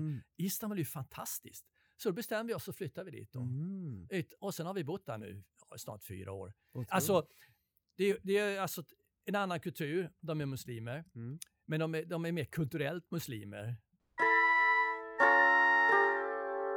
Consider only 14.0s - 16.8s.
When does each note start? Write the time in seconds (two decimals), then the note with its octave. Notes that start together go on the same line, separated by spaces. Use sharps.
14.19 E4 A4 B5
15.20 C#4 F4 A4 A#5
15.89 G4 A4